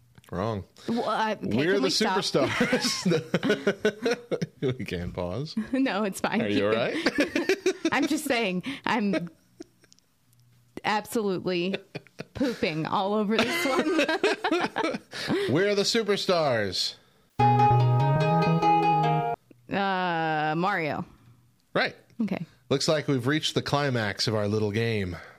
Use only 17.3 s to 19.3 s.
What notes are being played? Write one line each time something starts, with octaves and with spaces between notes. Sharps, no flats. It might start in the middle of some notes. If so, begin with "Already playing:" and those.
B2 G#4
G#4
B2
D#4
C#3 D#4
D#3 G#4
E3
E3 G#4
E3 G#4
G#4
D#3
A#3